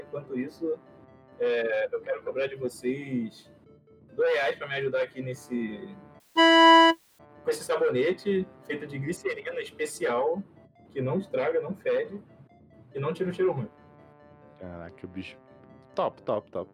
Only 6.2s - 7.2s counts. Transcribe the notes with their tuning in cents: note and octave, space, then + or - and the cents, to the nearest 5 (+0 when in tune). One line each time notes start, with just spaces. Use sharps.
E4 +0 B5 +0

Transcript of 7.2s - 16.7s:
Com esse sabonete feito de glicerina especial que não estraga, não fede e não tira o cheiro ruim. Caraca, o bicho. Top, top, top.